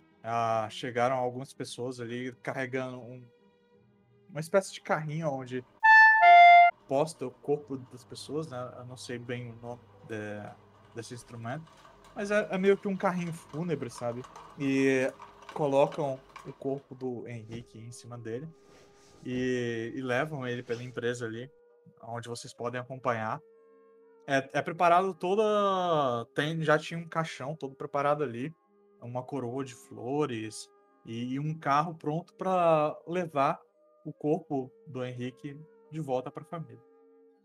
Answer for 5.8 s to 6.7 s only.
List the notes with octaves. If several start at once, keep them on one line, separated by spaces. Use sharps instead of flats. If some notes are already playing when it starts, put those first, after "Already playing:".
A5
F5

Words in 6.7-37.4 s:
posta o corpo das pessoas, né? Eu não sei bem o nome de, desse instrumento, mas é, é, meio que um carrinho fúnebre, sabe? E colocam o corpo do Henrique em cima dele e, e levam ele pela empresa ali, onde vocês podem acompanhar. É, é preparado toda. Tem, já tinha um caixão todo preparado ali, uma coroa de flores, e um carro pronto para levar o corpo do Henrique de volta para a família.